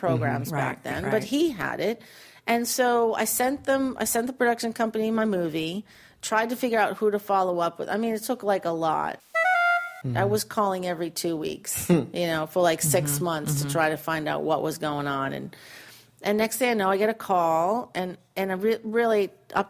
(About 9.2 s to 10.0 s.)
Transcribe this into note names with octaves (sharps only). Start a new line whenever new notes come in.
E5
F#5
F5